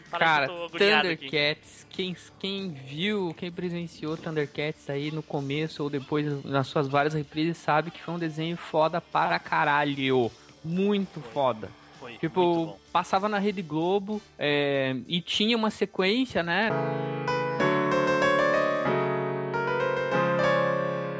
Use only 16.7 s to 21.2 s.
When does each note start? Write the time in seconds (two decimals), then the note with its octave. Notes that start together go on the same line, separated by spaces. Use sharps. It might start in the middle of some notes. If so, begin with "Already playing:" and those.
Already playing: C#3 E3 A3 A#4
17.28 B4
17.59 D3 F#3 A3 C#5
17.91 C5
18.07 C5
18.22 C#5
18.39 D5
18.54 D#5
18.85 C#3 F#3 A3
19.54 A#4
19.67 B4
19.80 C5
19.97 C5
20.11 C#3 F3 G#3 C5
20.39 D5
20.44 C#5